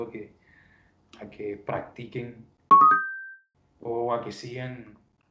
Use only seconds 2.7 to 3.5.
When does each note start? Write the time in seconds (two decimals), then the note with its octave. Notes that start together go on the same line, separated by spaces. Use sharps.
2.71 C#6
2.81 D#6
2.91 G6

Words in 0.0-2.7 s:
a que, practiquen